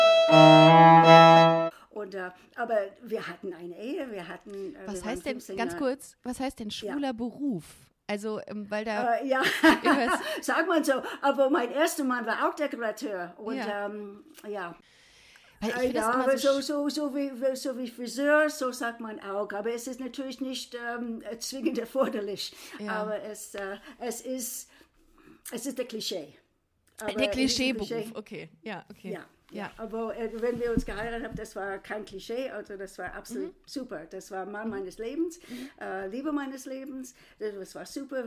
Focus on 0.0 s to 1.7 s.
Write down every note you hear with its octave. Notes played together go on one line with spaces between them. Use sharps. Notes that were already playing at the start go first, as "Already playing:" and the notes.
Already playing: E5
D#3 E5
E3
E3 E5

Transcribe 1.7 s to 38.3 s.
Und, äh, aber wir hatten eine Ehe, wir hatten... Äh, was wir heißt denn, ganz kurz, was heißt denn schwuler ja. Beruf? Also, ähm, weil da. Uh, ja, sag mal so. Aber mein erster Mann war auch Dekorateur. Und ja. Ähm, ja. Ja, so, so, so, wie, so wie Friseur, so sagt man auch. Aber es ist natürlich nicht ähm, zwingend erforderlich. Ja. Aber es, äh, es, ist, es ist der Klischee. Aber der Klischeeberuf, Klischee. okay. Ja, okay. Ja. Ja, aber äh, wenn wir uns geheiratet haben, das war kein Klischee, also das war absolut mhm. super. Das war Mann meines Lebens, mhm. äh, Liebe meines Lebens, das war super.